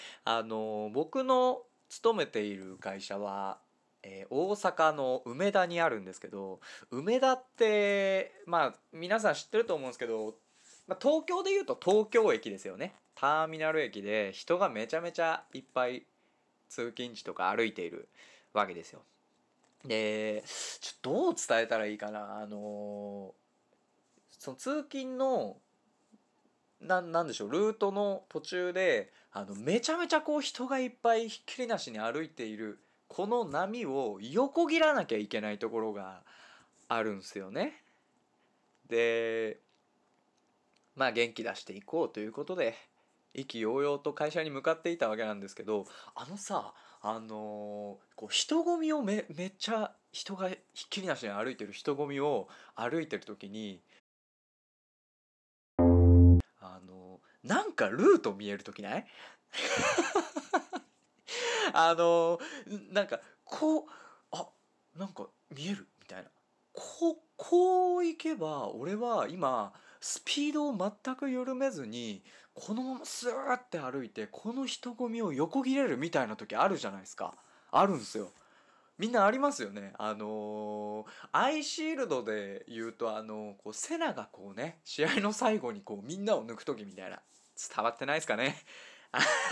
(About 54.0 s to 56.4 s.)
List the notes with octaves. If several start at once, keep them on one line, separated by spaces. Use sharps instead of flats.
F2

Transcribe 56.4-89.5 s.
あのーなんかルート見える時ない？あのーなんかこうあなんか見える？みたいな。こうこう行けば俺は今スピードを全く緩めずにこのままスーって歩いてこの人混みを横切れるみたいな時あるじゃないですか。あるんですよ。みんなありますよね。あのー、アイシールドで言うとあのー、こうセナがこうね試合の最後にこうみんなを抜く時みたいな。伝わってないですかね。